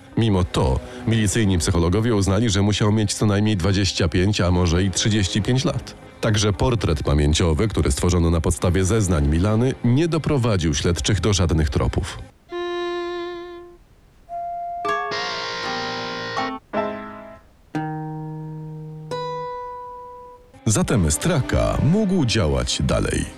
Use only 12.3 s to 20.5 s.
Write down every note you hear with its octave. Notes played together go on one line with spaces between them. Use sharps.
F4
F5
G#4 C#5 A5
A#4 C5
A#2 G3 B3
A3 C4 G5 C#6
G#2 G#3 C4 E4 E5 A5
D#3
B4